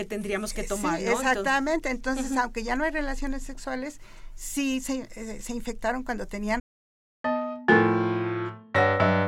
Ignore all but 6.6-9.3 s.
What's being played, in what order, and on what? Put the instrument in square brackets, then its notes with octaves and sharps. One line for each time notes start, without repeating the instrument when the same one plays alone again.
[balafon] B3 [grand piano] D#5
[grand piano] A2 F3 [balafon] A3 A4 A#4
[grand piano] G2 E6 A#6 [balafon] C#5 F#5
[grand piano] G2 [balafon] F#3 E5